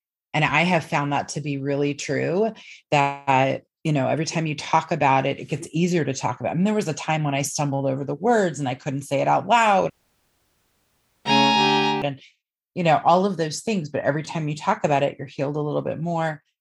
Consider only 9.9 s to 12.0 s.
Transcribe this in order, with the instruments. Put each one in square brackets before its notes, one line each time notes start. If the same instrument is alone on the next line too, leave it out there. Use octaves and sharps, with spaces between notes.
[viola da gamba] C#3 A3 C#4 [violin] G#5 A#5
[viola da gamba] D3 G4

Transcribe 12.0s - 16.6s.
And you know, all of those things. But every time you talk about it, you're healed a little bit more.